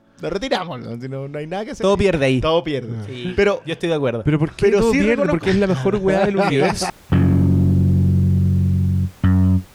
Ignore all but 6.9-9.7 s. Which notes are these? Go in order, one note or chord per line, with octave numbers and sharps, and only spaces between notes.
F#2 C#3 F3
F#2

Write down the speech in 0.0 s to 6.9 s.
Nos retiramos, ¿no? Si no, no hay nada que hacer. Todo pierde ahí. Todo pierde. Sí, Pero yo estoy de acuerdo. Pero ¿por qué Pero todo sí pierde? reconozco- Porque es la mejor weá del universo.